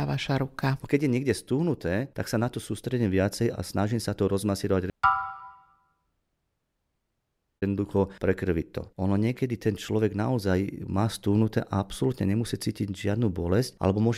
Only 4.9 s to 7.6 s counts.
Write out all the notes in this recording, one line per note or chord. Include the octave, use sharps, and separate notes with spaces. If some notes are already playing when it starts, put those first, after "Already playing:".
G5 B5 D6 E6 F6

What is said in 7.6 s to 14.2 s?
jednoducho prekrviť to. Ono niekedy ten človek naozaj má stúhnuté a absolútne nemusí cítiť žiadnu bolesť, alebo môže